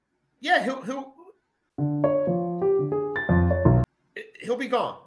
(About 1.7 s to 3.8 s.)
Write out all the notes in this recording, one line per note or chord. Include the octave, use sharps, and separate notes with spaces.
D3
C#5
F3
G4
D3
G#4
A6
F2
C#5
B1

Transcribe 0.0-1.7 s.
yeah, he'll he'll